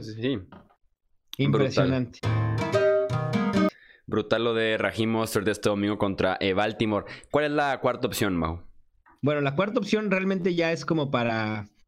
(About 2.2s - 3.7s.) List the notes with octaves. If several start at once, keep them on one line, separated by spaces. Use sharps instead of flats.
D#2 A2 C4
D#3 E4
C#4 G4 D#5
B2 D#3
G#3 A#3 B3
G3 A3 D#4